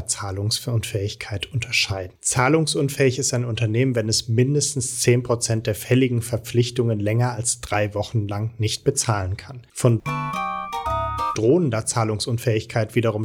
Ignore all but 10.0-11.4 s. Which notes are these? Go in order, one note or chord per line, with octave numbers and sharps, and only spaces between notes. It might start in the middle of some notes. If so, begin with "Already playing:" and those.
D3 B3 B4 E5 A5 C#6 D7
F#3 D#5 G5 D6 D7
A#4 G5 A#5 C#6
C#2 G#2 E5 F#5 A#5 D#6
D#4 C5 F5 D6